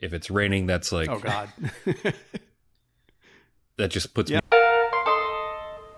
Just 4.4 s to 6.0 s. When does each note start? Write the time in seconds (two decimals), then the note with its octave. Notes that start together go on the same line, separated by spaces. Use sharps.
4.52 A#4 F5 F#5 A5
4.93 C6
5.06 A4 D#5 C6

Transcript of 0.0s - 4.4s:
If it's raining, that's like Oh God. that just puts Yeah.